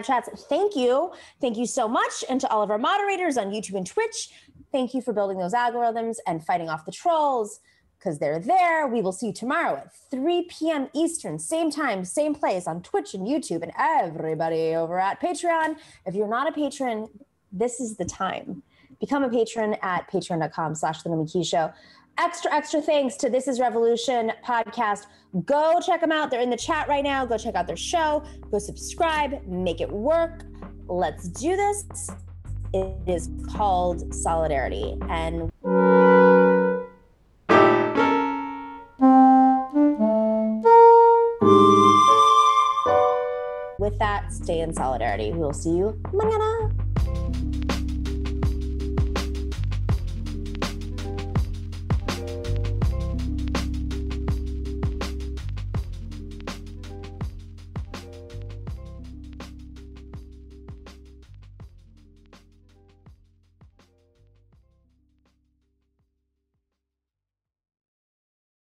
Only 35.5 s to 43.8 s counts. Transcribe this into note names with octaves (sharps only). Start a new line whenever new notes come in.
F#3 C#4 A#4 B4
G#1 A#2 A3 D#4 G4 E5
C#4 A4 A#4
C4
D4
A3
A#4
G#2 D3 G3 C6 D6
A4 C#5
B4 D5 F#5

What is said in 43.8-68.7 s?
with that, stay in solidarity. We will see you mañana.